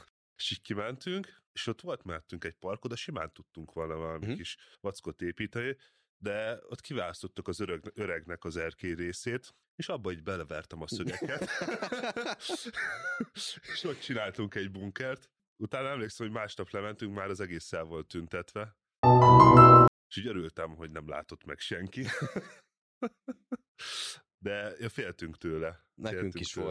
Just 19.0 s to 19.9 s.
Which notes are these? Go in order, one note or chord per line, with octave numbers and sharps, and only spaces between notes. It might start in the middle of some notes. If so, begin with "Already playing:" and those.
B2 A5
B5
C2
C6
B2
E6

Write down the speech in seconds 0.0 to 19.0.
És így kimentünk, és ott volt mellettünk egy parkod, de simán tudtunk volna valami Mhm. kis vackot építeni, de ott kiválasztottak az öreg, öregnek az erkély részét, és abba így belevertem a szögeket. és ott csináltunk egy bunkert. Utána emlékszem, hogy másnap lementünk, már az egész el volt tüntetve,